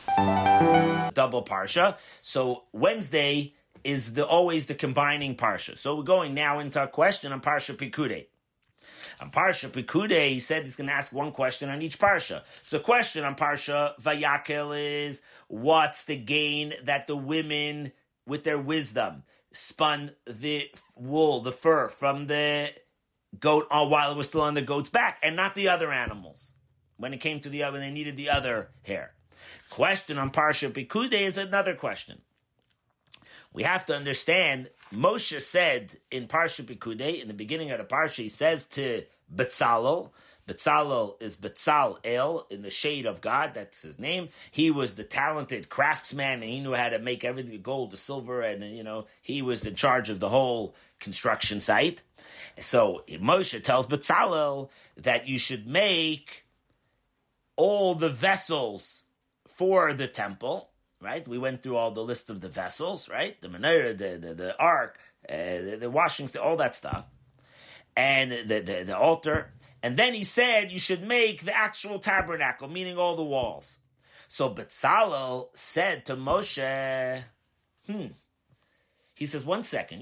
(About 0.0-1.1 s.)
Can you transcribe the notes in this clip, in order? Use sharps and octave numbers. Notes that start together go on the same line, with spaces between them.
G5
G2 A5
E5
F#5
G5
E3
F#5